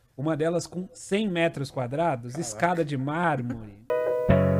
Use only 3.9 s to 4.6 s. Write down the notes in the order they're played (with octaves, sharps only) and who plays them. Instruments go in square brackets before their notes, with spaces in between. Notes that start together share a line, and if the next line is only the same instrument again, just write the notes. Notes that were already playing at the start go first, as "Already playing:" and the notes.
Already playing: [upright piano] B4 D#5
B4 D#5
[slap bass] F#2 C#3 F#3 [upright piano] C#5 E5